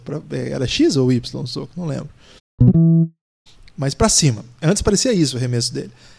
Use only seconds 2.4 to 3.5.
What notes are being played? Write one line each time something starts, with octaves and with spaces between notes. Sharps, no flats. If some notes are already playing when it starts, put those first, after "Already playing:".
B2
F#3
E3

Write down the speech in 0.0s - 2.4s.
Pra- é, era X ou Y soco? Não lembro.